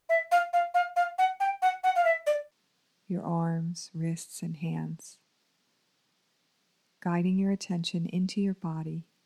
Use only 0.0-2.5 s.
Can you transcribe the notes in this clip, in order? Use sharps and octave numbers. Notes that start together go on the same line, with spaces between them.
E5
F5
F5
F5
F5
F#5
G5
F#5
F#5
F5
E5
D5